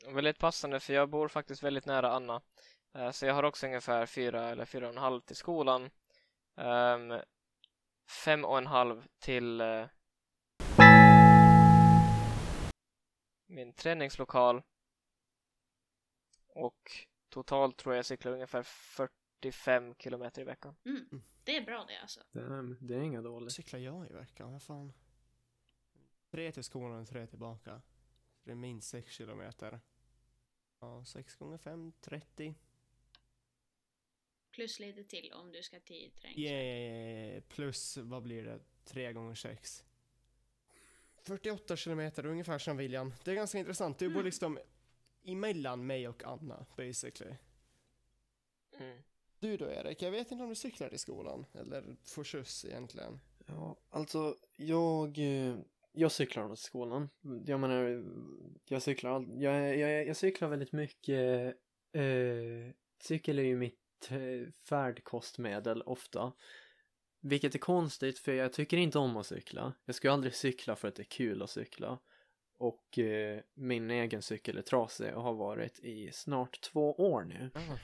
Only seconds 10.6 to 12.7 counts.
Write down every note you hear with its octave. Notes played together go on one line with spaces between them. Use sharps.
A2 E3 G#5 E6 A6 B6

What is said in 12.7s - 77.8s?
min träningslokal. Och totalt tror jag cyklar ungefär 45 kilometer i veckan. Mm. Det är bra det alltså. Det, är, det är inga dåligt. cyklar jag i veckan? Vad fan? Tre till skolan och tre tillbaka. Det är minst sex kilometer. Ja, sex gånger fem, 30. Plus lite till om du ska till träning. Yeah, plus, vad blir det? Tre gånger sex. 48 kilometer, ungefär som William. Det är ganska intressant. Du bor Mm. liksom emellan mig och Anna, basically. Mm. Du då Erik, jag vet inte om du cyklar till skolan, eller får skjuts egentligen. Ja, alltså jag, eh, jag cyklar till skolan. Jag menar, jag cyklar, jag, jag, jag cyklar väldigt mycket. Eh, cykel är ju mitt eh, färdkostmedel ofta. Vilket är konstigt för jag tycker inte om att cykla. Jag skulle aldrig cykla för att det är kul att cykla. Och eh, min egen cykel är trasig och har varit i snart två år nu.